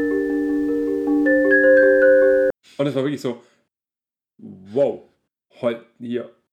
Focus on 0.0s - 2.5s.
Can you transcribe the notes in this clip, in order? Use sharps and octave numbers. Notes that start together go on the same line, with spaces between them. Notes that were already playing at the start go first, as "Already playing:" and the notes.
Already playing: D4 A#4 A6
G4
D4
D4
A#4
G4
D4
C5 A6
G4
G#6
C5
G6
G4
C5 F#6
G4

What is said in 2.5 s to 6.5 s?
Und es war wirklich so, wow, heute hier.